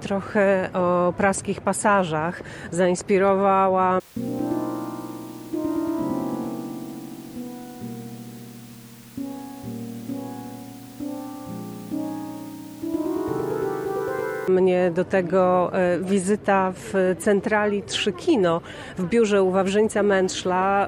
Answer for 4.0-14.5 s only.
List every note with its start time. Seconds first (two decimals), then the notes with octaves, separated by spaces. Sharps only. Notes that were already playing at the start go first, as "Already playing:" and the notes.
4.16 B2 F#3 A3 A#3 C4
4.28 C4 D4
4.39 D4 E4
4.51 D#4 F4
5.53 D#4 F4
5.65 D4 E4
5.76 D4 E4
5.87 D4 E4
5.99 C#3 F#3 A3 C4 D4
6.10 B3 C#4
6.21 B3
6.33 A#3
6.44 B3
7.36 B3
7.81 B2 G3 A#3
9.17 B3 C#4
9.63 A#2 G3 A#3
10.09 B3 C#4
11.00 C4 D4
11.46 A#2 F3 G#3
11.91 C#4 D#4
12.82 D4 E4
12.94 D#4 F4
13.05 E4 F#4
13.16 F#4 G#4
13.28 C3 D#3 F#3 G4 A4
13.39 G#4 A#4
13.50 A4 B4
13.62 G4 A4
13.85 G4 A4
13.96 A4 B4
14.08 A#4 C5
14.19 A4 B4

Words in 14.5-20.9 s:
mnie do tego e, wizyta w centrali Trzykino w biurze u Wawrzyńca Męczla,